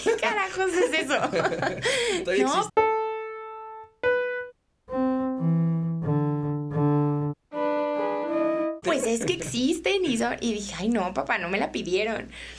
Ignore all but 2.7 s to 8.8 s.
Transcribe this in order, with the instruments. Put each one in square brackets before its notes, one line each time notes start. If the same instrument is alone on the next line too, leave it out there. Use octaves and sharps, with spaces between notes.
[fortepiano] A4
B4
[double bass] C4
E3
D3
D3
[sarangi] D4 [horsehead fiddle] B4
[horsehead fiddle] G#4 B4
E4 D#5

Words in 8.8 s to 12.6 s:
pues es que existen y, y dije, ay, no, papá, no me la pidieron.